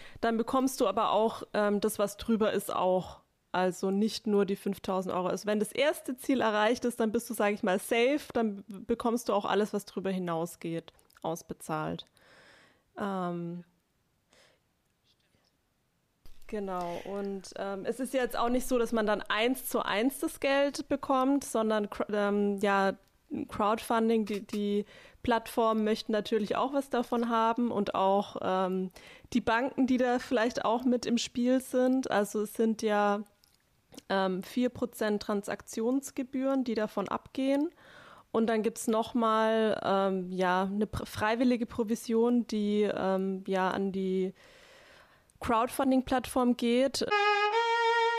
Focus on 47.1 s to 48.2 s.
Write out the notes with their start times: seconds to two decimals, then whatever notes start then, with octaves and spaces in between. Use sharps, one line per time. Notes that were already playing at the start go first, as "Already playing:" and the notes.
Already playing: G#4
47.53 A#4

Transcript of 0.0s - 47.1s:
dann bekommst du aber auch ähm, das, was drüber ist, auch also nicht nur die 5000 Euro. Also wenn das erste Ziel erreicht ist, dann bist du, sage ich mal, safe, dann bekommst du auch alles, was drüber hinausgeht, ausbezahlt. Ähm, genau, und ähm, es ist jetzt auch nicht so, dass man dann eins zu eins das Geld bekommt, sondern ähm, ja, Crowdfunding, die, die Plattformen möchten natürlich auch was davon haben und auch ähm, die Banken, die da vielleicht auch mit im Spiel sind. Also es sind ja ähm, 4% Transaktionsgebühren, die davon abgehen. Und dann gibt es nochmal ähm, ja, eine freiwillige Provision, die ähm, ja an die Crowdfunding-Plattform geht.